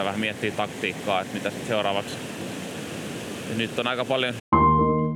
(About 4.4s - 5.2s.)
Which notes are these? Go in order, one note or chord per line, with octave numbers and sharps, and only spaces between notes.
D#2 C6
D#3 A#3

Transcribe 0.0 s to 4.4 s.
vähän miettii taktiikkaa, että mitä sit seuraavaksi. Nyt on aika paljon